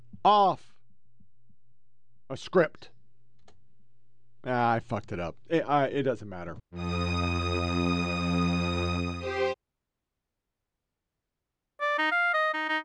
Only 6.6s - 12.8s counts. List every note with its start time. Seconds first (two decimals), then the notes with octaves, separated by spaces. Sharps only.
6.71 F2 D#6
9.18 G4 C5
11.81 D5
11.98 D#4
12.11 F5
12.33 D#5
12.54 D#4
12.68 D#4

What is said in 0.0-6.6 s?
off a script. Ah, I fucked it up. It, it doesn't matter.